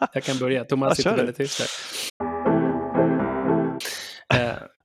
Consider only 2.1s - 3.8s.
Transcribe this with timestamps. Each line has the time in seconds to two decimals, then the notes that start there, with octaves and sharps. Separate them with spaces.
2.20 E2
2.44 C3 E3 A3 C4
2.69 E2
2.94 C3 E3 A3 C4
3.19 C2
3.44 C3 E3 A3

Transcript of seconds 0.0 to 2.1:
Jag kan börja. Thomas Ja, sitter väldigt tyst